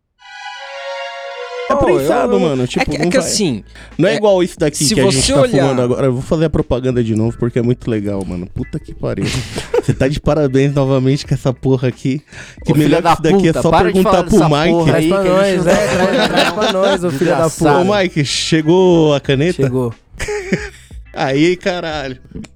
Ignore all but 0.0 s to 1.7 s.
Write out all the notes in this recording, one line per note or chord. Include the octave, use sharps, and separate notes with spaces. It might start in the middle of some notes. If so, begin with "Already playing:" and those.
G5 G#5 B5 F#6
C#5 F5 A#5
B4 F5 C6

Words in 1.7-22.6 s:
É prensado, eu- mano, é tipo, que, é não que vai- assim, Não é, É, igual isso daqui se que a gente você tá olhar- fumando agora. Eu vou fazer a propaganda de novo porque é muito legal, mano. Puta que pariu. Você tá de parabéns novamente com essa porra aqui. Que Ô, melhor que isso daqui é puta, só para de perguntar pro Mike. porra Traz pra nós, é, traz, pra nós, ô filho da Desgraçado. Ô, puta. Mike, chegou a caneta? Chegou. Aí, caralho.